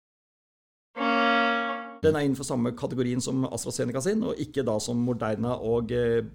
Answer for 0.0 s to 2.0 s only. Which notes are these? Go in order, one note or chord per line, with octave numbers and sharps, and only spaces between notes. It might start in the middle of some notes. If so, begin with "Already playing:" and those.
A#3 C#4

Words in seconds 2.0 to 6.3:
Den er innenfor samme kategorien som AstraZeneca sin, og ikke da som Moderna og eh,